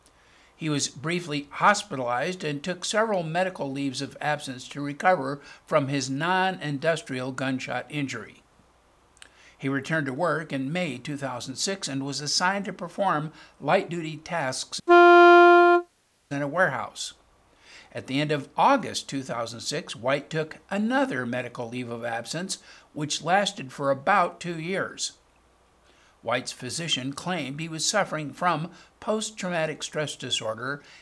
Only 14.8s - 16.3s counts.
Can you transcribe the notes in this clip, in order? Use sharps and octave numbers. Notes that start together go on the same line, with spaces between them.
F4